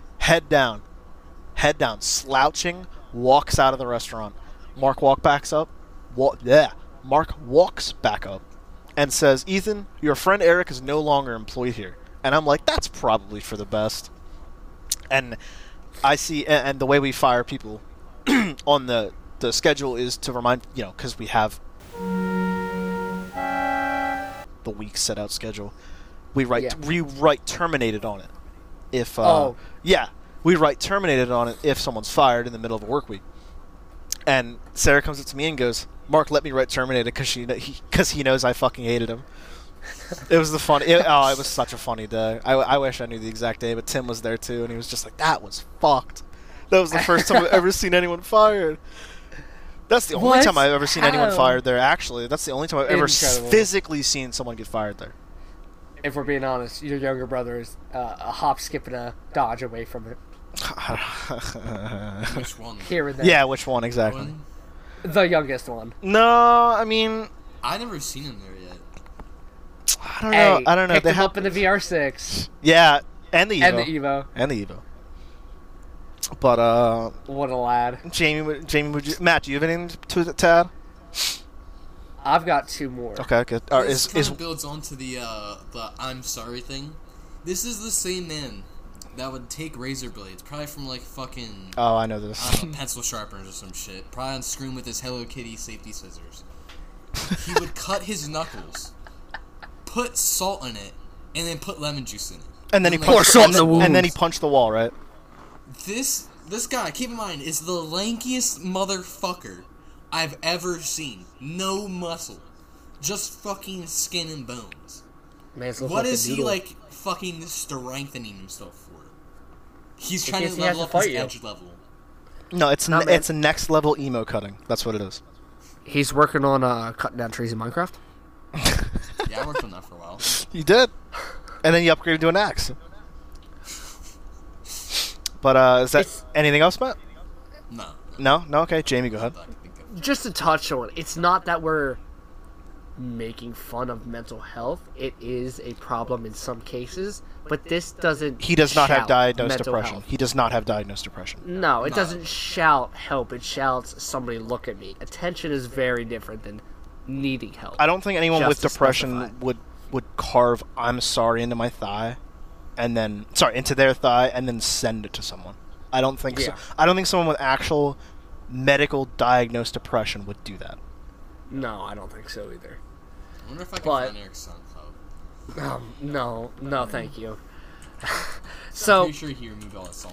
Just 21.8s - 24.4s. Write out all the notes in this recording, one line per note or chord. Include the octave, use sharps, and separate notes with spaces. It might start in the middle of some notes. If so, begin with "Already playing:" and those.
F#3 A#4
C#4 D5 E5 G5 E6